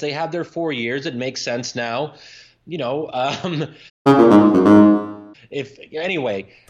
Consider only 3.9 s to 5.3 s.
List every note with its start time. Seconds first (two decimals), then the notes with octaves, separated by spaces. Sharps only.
4.06 C#3
4.18 A#2
4.30 G#2
4.54 F#2
4.65 G#2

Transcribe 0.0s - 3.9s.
They have their four years. It makes sense now. You know, um,